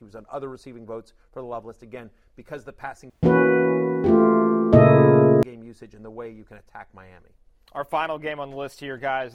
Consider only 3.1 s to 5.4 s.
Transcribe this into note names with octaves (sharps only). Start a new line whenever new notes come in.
E3 A#3 C#4 F#4 B4
A3 F4 G4
A#2 C#3 A#3 E4 A4 D#5